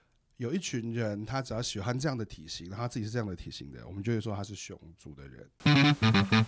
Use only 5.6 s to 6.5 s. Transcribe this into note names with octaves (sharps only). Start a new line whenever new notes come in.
D3
C#3
D3
A2
G2
A2